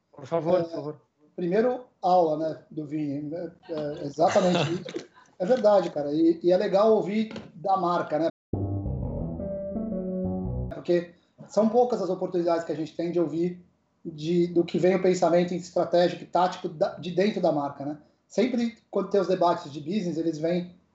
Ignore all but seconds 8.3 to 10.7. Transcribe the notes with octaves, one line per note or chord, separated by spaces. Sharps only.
G2
C2
D#1
E2
G3
A3
F#3
F#2
B1